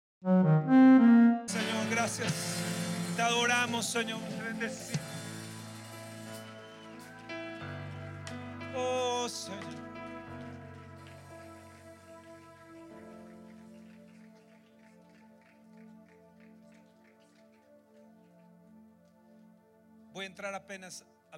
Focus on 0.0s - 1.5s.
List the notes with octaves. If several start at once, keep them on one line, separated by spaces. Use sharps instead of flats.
F#3
D#3
C4
A#3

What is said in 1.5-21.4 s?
Señor, gracias. Te adoramos, Señor. Oh, Señor. Voy entrar apenas a